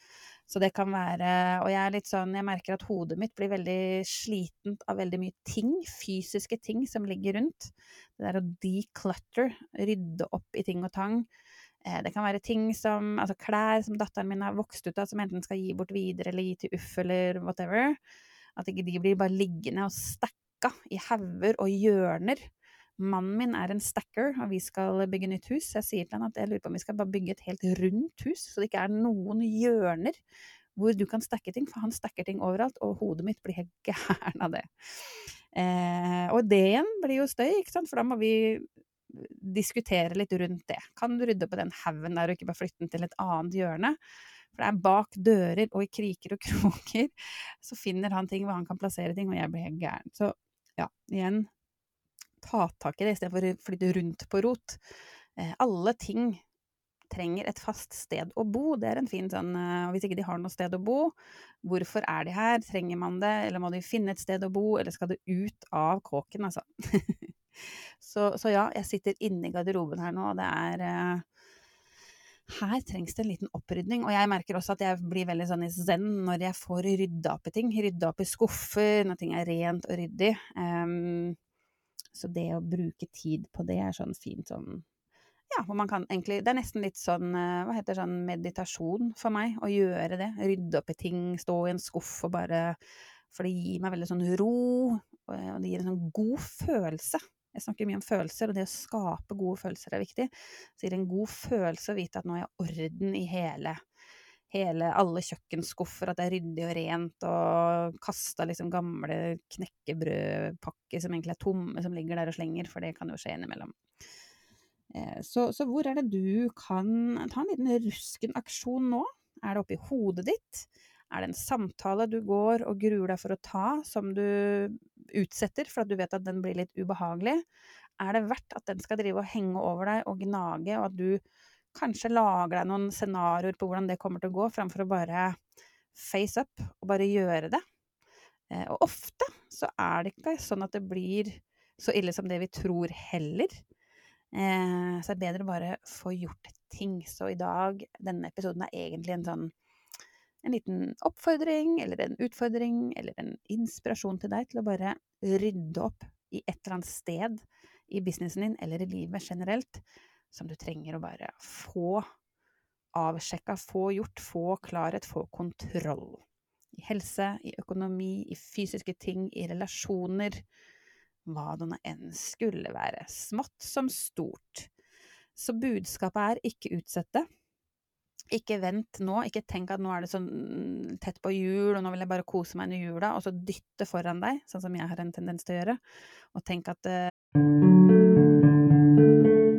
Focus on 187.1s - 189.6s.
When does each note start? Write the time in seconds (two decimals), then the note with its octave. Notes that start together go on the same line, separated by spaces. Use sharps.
187.35 D3
187.62 F#3
187.89 A3
188.16 D3
188.43 D3
188.70 D3
188.98 A3
189.25 A3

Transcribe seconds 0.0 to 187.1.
Så det kan være Og jeg er litt sånn Jeg merker at hodet mitt blir veldig slitent av veldig mye ting. Fysiske ting som ligger rundt. Det der å declutter, rydde opp i ting og tang. Eh, det kan være ting som Altså klær som datteren min har vokst ut av, som enten skal gi bort videre eller gi til Uff eller whatever. At ikke de blir bare liggende og stakka i hauger og hjørner. Mannen min er en stacker, og vi skal bygge nytt hus. Jeg sier til han at jeg lurer på om vi skal bare bygge et helt rundt hus, så det ikke er noen hjørner hvor du kan stacke ting, for han stacker ting overalt, og hodet mitt blir helt gæren av det. Eh, og det igjen blir jo støy, ikke sant, for da må vi diskutere litt rundt det. Kan du rydde opp i den haugen der og ikke bare flytte den til et annet hjørne? For det er bak dører og i kriker og kroker, så finner han ting hvor han kan plassere ting, og jeg blir helt gæren. Så ja, igjen, ta tak i det istedenfor å flytte rundt på rot. Eh, alle ting trenger et fast sted å bo. Det er en fin sånn eh, Og hvis ikke de har noe sted å bo, hvorfor er de her? Trenger man det, eller må de finne et sted å bo, eller skal det ut av kåken, altså? Så, så, ja, jeg sitter inne i garderoben her nå, og det er uh, her trengs det en liten opprydning, og jeg merker også at jeg blir veldig sånn i zen når jeg får rydda opp i ting. Rydda opp i skuffer, når ting er rent og ryddig. Um, så det å bruke tid på det er sånn fint sånn Ja, hvor man kan egentlig Det er nesten litt sånn, uh, hva heter sånn meditasjon for meg, å gjøre det. Rydde opp i ting, stå i en skuff og bare For det gir meg veldig sånn ro, og det gir en sånn god følelse jeg snakker mye om følelser, og det å skape gode følelser er viktig. Så gir det en god følelse å vite at nå er orden i hele, hele alle kjøkkenskuffer, at det er ryddig og rent, og kasta liksom gamle knekkebrødpakker som egentlig er tomme, som ligger der og slenger, for det kan jo skje innimellom. Eh, så, så hvor er det du kan ta en liten rusken-aksjon nå? Er det oppi hodet ditt? Er det en samtale du går og gruer deg for å ta, som du utsetter for at du vet at den blir litt ubehagelig? Er det verdt at den skal drive og henge over deg og gnage, og at du kanskje lager deg noen scenarioer på hvordan det kommer til å gå, framfor å bare face up og bare gjøre det? Eh, og ofte så er det ikke sånn at det blir så ille som det vi tror heller. Eh, så det er bedre å bare få gjort ting. Så i dag, denne episoden er egentlig en sånn en liten oppfordring eller en utfordring eller en inspirasjon til deg til å bare rydde opp i et eller annet sted i businessen din eller i livet generelt som du trenger å bare få avsjekka, få gjort, få klarhet, få kontroll. I helse, i økonomi, i fysiske ting, i relasjoner. Hva det nå enn skulle være. Smått som stort. Så budskapet er ikke utsett det. Ikke vent nå, ikke tenk at nå er det sånn tett på jul, og nå vil jeg bare kose meg under jula, og så dytte foran deg, sånn som jeg har en tendens til å gjøre, og tenk at